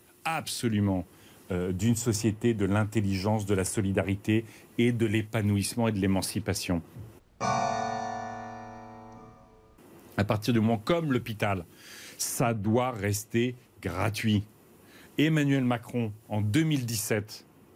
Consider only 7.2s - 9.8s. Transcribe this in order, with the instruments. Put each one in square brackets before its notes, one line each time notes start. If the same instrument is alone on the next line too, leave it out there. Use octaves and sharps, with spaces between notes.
[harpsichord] A2 A#3 F#5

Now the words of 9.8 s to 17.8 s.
À partir du moment comme l'hôpital, ça doit rester gratuit. Emmanuel Macron, en 2017,